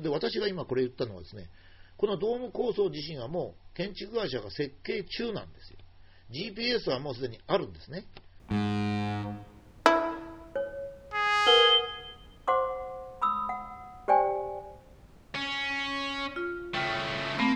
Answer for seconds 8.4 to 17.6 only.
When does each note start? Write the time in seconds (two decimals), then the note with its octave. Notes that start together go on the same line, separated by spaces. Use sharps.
8.51 G#2
9.86 E4
10.56 C#5
11.14 G#4
11.47 A#4 B4 F#5 G7
12.48 C5 F#5 C6 D6
13.22 B5 D#6 E6
13.49 F#5
14.08 G4 C5 D5 G5 G#5
15.35 C#4
16.36 F4
16.74 C#3 A3 G5 F6
17.38 A3 A#3 C4 B5